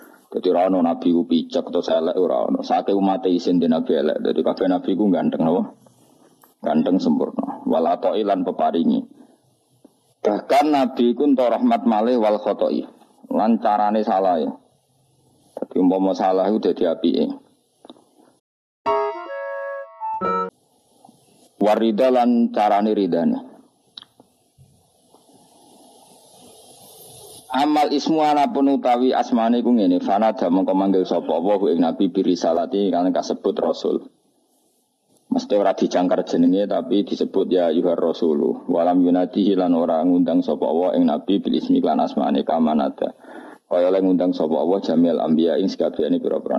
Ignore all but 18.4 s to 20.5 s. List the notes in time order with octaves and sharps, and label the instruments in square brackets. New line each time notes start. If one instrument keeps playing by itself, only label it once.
[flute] G#4 [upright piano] E5 A#5 C#6
[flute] F4
C#5
A5
[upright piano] F#3 A#4 [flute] E6